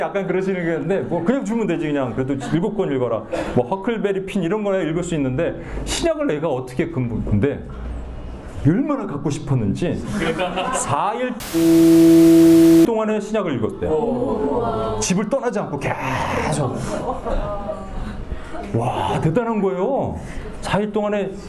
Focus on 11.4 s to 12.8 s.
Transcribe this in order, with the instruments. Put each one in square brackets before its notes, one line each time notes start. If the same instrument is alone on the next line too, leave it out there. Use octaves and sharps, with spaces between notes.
[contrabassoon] E3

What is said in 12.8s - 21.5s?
동안에 신약을 읽었대요. 집을 떠나지 않고 계속. 와, 대단한 거예요. 4일 동안에